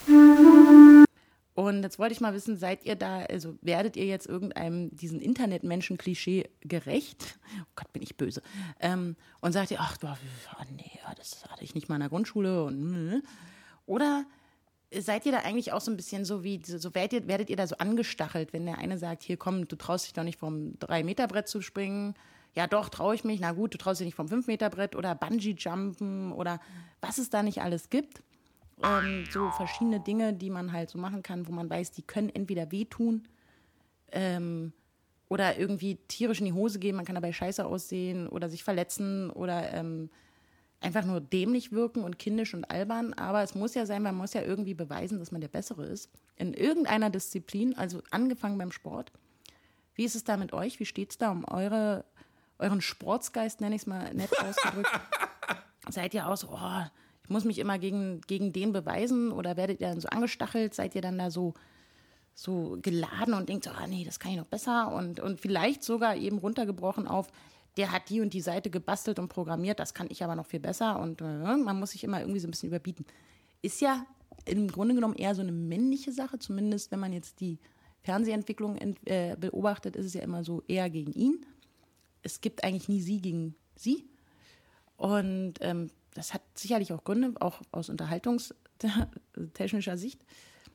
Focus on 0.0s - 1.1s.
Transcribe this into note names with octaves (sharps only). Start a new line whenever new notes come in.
D4
D4
E4
D4
D4